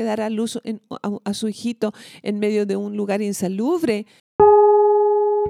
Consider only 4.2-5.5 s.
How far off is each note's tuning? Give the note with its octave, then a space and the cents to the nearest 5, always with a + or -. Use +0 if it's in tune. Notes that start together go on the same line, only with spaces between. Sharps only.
G#4 -5 G#5 +35